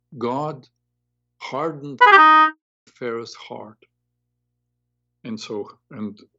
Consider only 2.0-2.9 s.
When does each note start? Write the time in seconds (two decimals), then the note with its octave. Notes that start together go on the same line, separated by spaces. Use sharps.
2.01 B4
2.06 G#4
2.12 G4
2.17 D#4